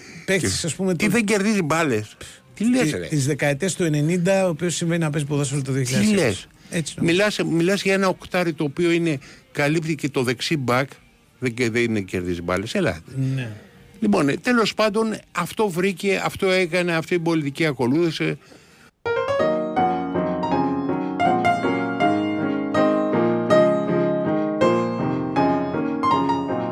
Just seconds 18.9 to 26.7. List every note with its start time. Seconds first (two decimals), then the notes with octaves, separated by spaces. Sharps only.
19.06 A#4
19.16 C5
19.28 C#5
19.39 D#3 F#3 A#3 D#5
19.76 F#2 F3 A#3 C#4 F#5
20.14 F2 D#3 F#3 C4 D#4
20.43 A#5
20.51 F#2 C#3 F3 C4 G#5
20.89 D#3 F#3 C#4
21.20 F5
21.25 A#2 F3 G#3 C4 F#5
21.45 F5
21.63 A#2 F#3 A#3 C#4
22.00 G#2 D#3 G#3 F5
22.38 D#3 G#3 C#4
22.74 D#3 G#3 C4 D#4 D#5
23.12 A#2 F3 A#3 D#4
23.49 C#3 F3 G#3 D#5
23.87 C#3 F3 G#3 D#4
24.24 D#3 G#3 D#4
24.61 A#2 F3 A#3 C5
24.99 F2 C3 D#3
25.36 F#2 C#3 F3 C4 D#4 G#5
25.73 D#3 A#3 C#4
26.03 C6
26.11 F#2 C#3 F3 A#5
26.29 A#5
26.48 A#2 F#3 C4 D#4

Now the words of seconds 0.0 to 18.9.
Παίχτης, ας πούμε, τι δεν κερδίζει μπάλες. Τι λες, ρε. Τις δεκαετίες του 90, ο οποίος συμβαίνει να παίζει ποδόσφαιρο το 2000. Τι λε. Μιλάς, μιλάς για ένα οκτάρι το οποίο είναι, καλύπτει και το δεξί μπακ. Δεν, δεν είναι κερδίζει μπάλες. Ελάτε. Ναι. Λοιπόν, ε, τέλος πάντων αυτό βρήκε, αυτό έκανε, αυτή η πολιτική ακολούθησε.